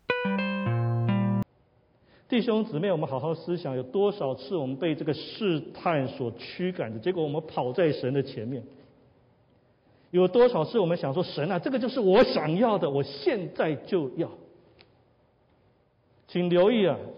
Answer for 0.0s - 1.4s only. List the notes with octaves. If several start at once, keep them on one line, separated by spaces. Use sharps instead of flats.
B4
G3
C5
A#2
G3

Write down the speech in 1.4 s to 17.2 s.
弟兄姊妹，我们好好思想，有多少次我们被这个试探所驱赶的？结果我们跑在神的前面。有多少次我们想说：“神啊，这个就是我想要的，我现在就要。”请留意啊，